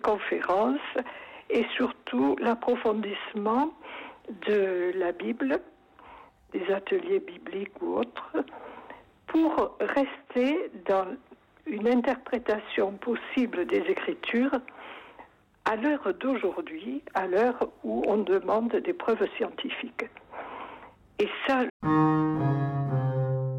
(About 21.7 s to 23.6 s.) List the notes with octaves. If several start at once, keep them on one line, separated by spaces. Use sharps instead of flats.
D#3
C#3
C3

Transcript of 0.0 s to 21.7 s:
conférences et surtout l'approfondissement de la Bible, des ateliers bibliques ou autres, pour rester dans une interprétation possible des Écritures à l'heure d'aujourd'hui, à l'heure où on demande des preuves scientifiques. Et ça,